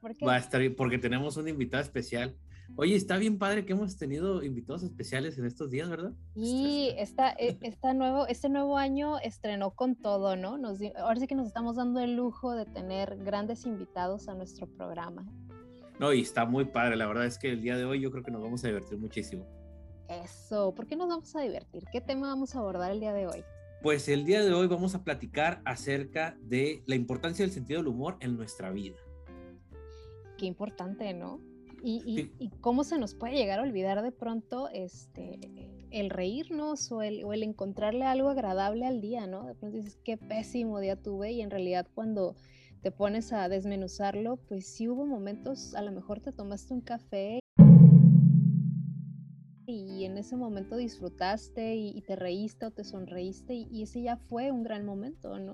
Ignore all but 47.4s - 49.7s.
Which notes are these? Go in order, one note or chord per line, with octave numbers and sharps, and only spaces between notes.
C#3 E3 F3 G#3